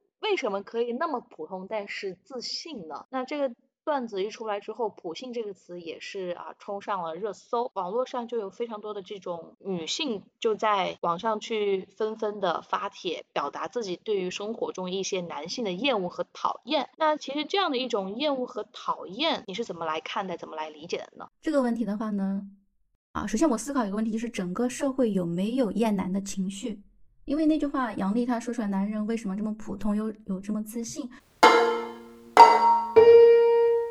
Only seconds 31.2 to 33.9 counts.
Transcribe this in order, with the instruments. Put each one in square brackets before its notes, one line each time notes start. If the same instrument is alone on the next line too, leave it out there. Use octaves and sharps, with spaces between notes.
[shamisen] A#3 F4 A4
A3 A#5
[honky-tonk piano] A#4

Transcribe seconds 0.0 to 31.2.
为什么可以那么普通但是自信呢？那这个段子一出来之后，“普信”这个词也是啊冲上了热搜，网络上就有非常多的这种女性就在网上去纷纷的发帖，表达自己对于生活中一些男性的厌恶和讨厌。那其实这样的一种厌恶和讨厌，你是怎么来看待、怎么来理解的呢？这个问题的话呢，啊，首先我思考一个问题，就是整个社会有没有厌男的情绪？因为那句话，杨笠他说出来，男人为什么这么普通，又有这么自信？